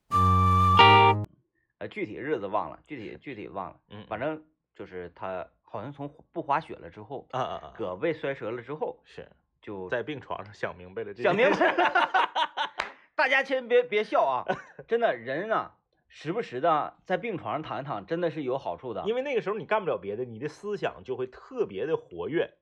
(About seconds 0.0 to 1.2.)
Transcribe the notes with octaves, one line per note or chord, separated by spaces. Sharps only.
F#2 D6
G#2 G4 A#4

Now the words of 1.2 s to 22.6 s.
呃，具体日子忘了，具体具体忘了，嗯反正就是他好像从不滑雪了之后，啊啊啊！胳膊摔折了之后，是就在病床上想明白了这想明白了，大家千万别别笑啊，真的人啊，时不时的在病床上躺一躺，真的是有好处的。因为那个时候你干不了别的，你的思想就会特别的活跃。